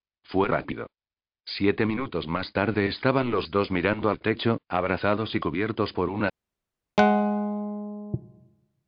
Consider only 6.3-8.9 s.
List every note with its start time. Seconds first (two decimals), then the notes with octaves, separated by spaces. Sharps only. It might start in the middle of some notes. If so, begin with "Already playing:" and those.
6.98 G#3 F#5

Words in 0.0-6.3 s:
Fue rápido. Siete minutos más tarde estaban los dos mirando al techo, abrazados y cubiertos por una